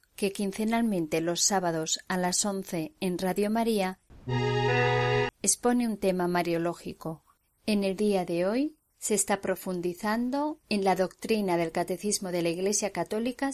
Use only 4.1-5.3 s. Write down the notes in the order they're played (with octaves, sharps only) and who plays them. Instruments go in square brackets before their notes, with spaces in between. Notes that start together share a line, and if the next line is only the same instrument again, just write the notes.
[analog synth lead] B2 [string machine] G#4 A#5
[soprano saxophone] B3